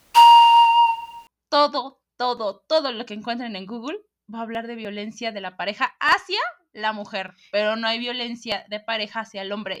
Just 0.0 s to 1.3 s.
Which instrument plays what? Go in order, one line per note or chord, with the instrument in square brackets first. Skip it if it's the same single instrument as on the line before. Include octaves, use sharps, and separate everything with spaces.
[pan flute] A#5